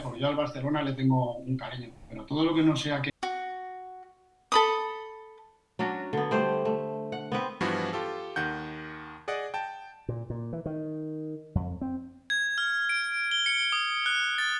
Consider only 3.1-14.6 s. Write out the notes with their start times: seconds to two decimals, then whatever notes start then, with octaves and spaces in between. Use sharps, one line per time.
3.23 F#4
4.52 A4 B5 D#6
5.79 F#3 C#4 D4 F#4
6.13 D3 B3
6.31 G3 A3 C5
6.65 A3
7.12 F#5
7.32 B3 C4 B4
7.61 G2 E3 F3 B3 E4 F#4
7.93 F4 G4 A4
8.36 D#2 D#3 F#5 G6
9.28 G#4 D5 D#5 F#5
9.54 G5 A5
10.08 A#2
10.30 A#2
10.53 E3
10.66 D#3
11.55 F2
11.81 C4
12.30 G#6
12.58 F6
12.89 D7
13.31 G7
13.46 C#7
13.72 D#6
14.06 F#6
14.38 A6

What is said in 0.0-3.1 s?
porque yo al Barcelona le tengo un cariño, pero todo lo que no sea que